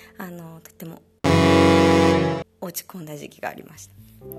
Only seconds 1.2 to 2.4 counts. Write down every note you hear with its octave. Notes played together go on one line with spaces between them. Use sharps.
F#2 C#3 E3